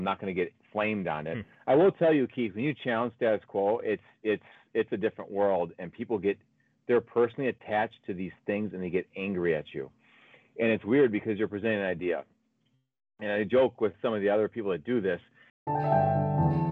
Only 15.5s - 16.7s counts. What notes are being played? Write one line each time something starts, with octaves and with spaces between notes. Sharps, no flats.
D3 A5
G5
E5
G2 G5
D3
E2 A5